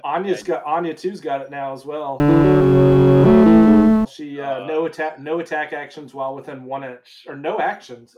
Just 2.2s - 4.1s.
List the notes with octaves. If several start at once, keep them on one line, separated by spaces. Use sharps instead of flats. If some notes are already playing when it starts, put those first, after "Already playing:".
Already playing: D3
E3
F#3
C#3
F#3 A3
E3
G#2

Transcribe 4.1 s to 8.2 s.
She uh, Uh, no attack no attack actions while within one inch or no actions.